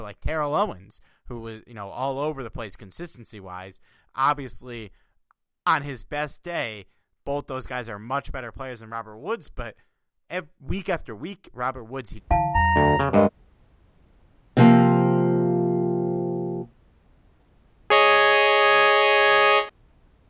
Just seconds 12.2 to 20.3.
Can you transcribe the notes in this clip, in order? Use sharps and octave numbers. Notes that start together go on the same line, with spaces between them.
D3 E3 E4 F5 A5
E2 F#3 A#5
D2
C#3
G2 G#3 G4 A#4 D#5
C3 F3 A#3
G#4 C#5 D#5